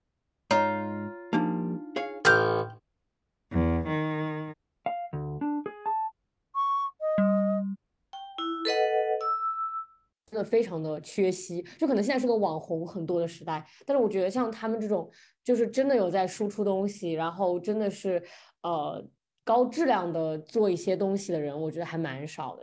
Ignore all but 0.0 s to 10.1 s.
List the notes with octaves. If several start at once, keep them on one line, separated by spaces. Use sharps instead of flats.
G#2 D#4 F4 C#5 A#5
F3 G3 A#3 D4 D#4
G#4 C#5 F5
A1 G5 F6 G6
E2
D#3
F5
D2
D4
G#4
A5
C#6
D#5
G3
G5
E4
A4 B4 D#5 F#5
E6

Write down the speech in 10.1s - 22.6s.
真的非常的缺席。就可能现在是个网红很多的时代，但是我觉得像他们这种，就是真的有在输出东西，然后真的是呃。高质量的做一些东西的人，我觉得还蛮少的。